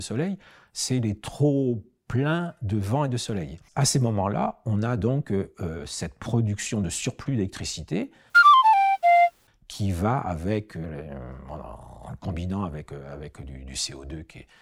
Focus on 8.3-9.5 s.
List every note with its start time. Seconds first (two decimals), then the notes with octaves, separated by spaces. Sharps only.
8.35 F6
8.44 D6
8.53 C6
8.64 A5
8.73 G5
9.03 F5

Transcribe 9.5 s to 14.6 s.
qui va avec, euh, en, combinant avec, euh, avec du, du CO2 qui est,